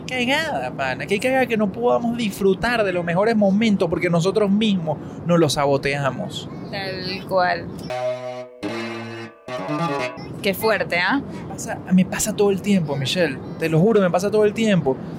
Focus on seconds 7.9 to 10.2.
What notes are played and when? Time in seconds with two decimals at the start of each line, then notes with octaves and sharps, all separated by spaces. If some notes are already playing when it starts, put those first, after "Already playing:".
Already playing: B2
8.63 G2
8.68 A2
9.48 B2
9.58 F#2
9.68 D3
9.79 E3
9.88 C#3
9.99 B2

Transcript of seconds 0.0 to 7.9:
Qué cagada, pana, qué cagada que no podamos disfrutar de los mejores momentos porque nosotros mismos nos los saboteamos. Tal cual.